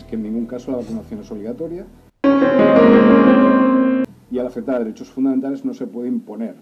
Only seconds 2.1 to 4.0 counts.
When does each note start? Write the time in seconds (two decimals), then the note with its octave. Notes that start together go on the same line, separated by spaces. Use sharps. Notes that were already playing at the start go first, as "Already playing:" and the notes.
2.24 C#4
2.42 C4
2.59 G#3
2.76 A#3
2.93 C4
3.09 C#4
3.27 C4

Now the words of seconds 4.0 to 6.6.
y al afectar a derechos fundamentales no se puede imponer.